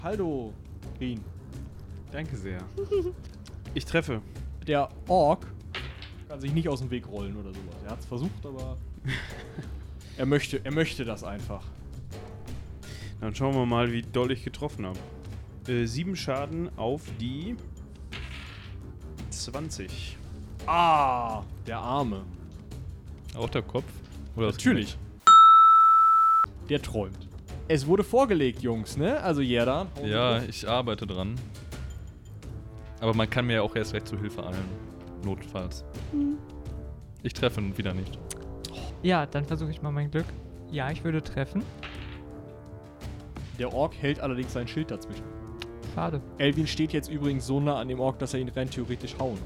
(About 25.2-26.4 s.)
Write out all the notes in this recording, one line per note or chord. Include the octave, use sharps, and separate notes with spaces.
E6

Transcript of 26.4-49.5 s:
Der träumt. Es wurde vorgelegt, Jungs, ne? Also Genick? Ja, sie ich arbeite dran. Aber man kann mir ja auch erst recht zu Hilfe eilen. Notfalls. Ich treffe ihn wieder nicht. Ja, dann versuche ich mal mein Glück. Ja, ich würde treffen. Der Ork hält allerdings sein Schild dazwischen. Schade. Elvin steht jetzt übrigens so nah an dem Ork, dass er ihn rein theoretisch hauen